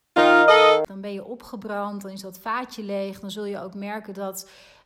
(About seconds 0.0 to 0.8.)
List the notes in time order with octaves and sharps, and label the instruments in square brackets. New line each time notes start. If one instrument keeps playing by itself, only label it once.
[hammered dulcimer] D#3 F5 [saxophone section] D#4 F4
[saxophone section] A4 D#5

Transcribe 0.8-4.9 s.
Dan ben je opgebrand, dan is dat vaatje leeg. Dan zul je ook merken dat,